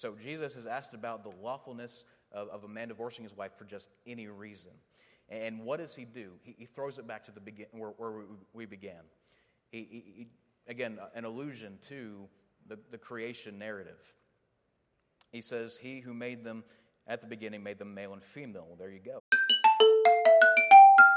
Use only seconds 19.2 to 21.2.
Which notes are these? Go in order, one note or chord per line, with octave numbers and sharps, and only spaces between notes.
G6
F#7
A5
A4
F5
E5
F#6
D7
G5
F6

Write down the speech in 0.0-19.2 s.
So Jesus is asked about the lawfulness of, of a man divorcing his wife for just any reason. And what does he do? He, he throws it back to the begin, where, where we, we began. He, he, again, an allusion to the, the creation narrative. He says, He who made them at the beginning made them male and female. Well, there you go.